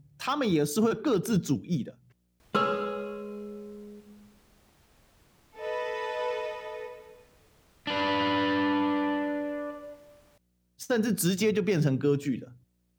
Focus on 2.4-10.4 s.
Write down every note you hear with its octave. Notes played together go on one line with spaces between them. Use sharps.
G#3 G#4 B4 C#5 E6
A4 B4 D#5
D4 B4